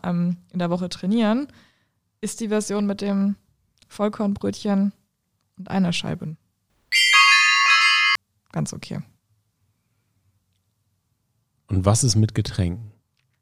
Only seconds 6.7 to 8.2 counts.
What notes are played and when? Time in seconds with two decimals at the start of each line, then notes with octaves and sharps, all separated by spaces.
6.92 B6 C7 D7 F7 G7
7.13 C#6 D#6 G#6
7.28 A6 D#7
7.66 C#6 E6 G#6
7.81 C7